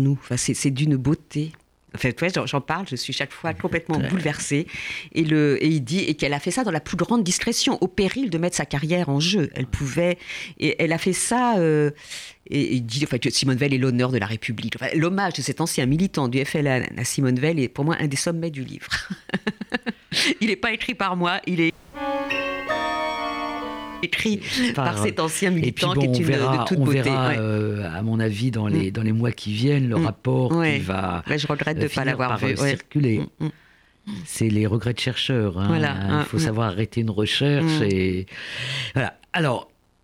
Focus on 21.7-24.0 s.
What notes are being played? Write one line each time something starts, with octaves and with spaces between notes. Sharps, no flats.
C#4 D4 C#5 G#5
F#4 C5 C6 A#6 E7 F7
A#3 D#4 D#5 F5 C#6 D#6 A6
D4
A3 B4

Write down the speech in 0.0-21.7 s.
nous. C'est d'une beauté. Enfin, tu vois, j'en- parle, je suis chaque fois complètement bouleversée. Et, le, et il dit et qu'elle a fait ça dans la plus grande discrétion, au péril de mettre sa carrière en jeu. Elle pouvait, et elle a fait ça. euh, et, il dit enfin, que Simone Veil est l'honneur de la République. Enfin, L'hommage de cet ancien militant du FLN à Simone Veil est pour moi un des sommets du livre. il n'est pas écrit par moi, il est